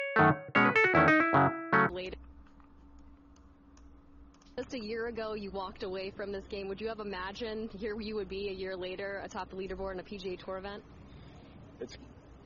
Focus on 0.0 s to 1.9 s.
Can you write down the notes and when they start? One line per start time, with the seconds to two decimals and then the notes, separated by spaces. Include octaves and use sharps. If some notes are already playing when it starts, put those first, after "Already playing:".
Already playing: C#5
0.16 F#2 D#3 A3
0.55 B2 G#3 C#4 C#5
0.65 B4
0.76 A4
0.84 F#4
0.94 E2 D#3 A3 C#4 E4
1.08 D#4
1.20 E4
1.33 F#2 C#3 F#3
1.73 C#3 F#3 A3 C#4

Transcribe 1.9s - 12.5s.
later? Just a year ago, you walked away from this game. Would you have imagined here you would be a year later atop the leaderboard in a PGA Tour event? it's